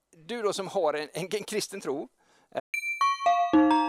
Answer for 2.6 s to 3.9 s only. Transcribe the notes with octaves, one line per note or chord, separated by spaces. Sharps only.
D7
C#6
F5
D#4
A#5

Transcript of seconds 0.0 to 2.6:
Du då som har en, en, en kristen tro